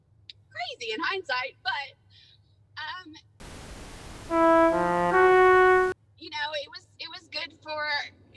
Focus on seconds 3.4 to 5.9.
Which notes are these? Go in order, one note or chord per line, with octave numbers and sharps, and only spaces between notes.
E4
F3
F#4